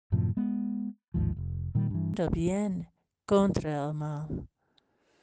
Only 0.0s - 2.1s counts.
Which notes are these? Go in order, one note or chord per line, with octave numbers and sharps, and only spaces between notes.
F#2 A2 C3 F3
G#3 B3
A1 D#2 G#2 F3
F1
A#2 D#3 G3
G2 E3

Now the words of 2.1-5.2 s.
del bien contra el mal.